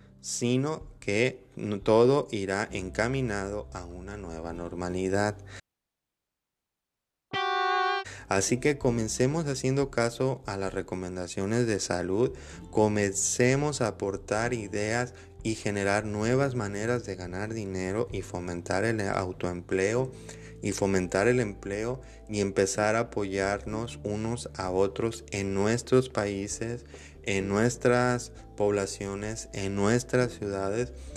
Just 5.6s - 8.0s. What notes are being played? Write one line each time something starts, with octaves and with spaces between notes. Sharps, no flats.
F#4 G4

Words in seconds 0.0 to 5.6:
sino que todo irá encaminado a una nueva normalidad.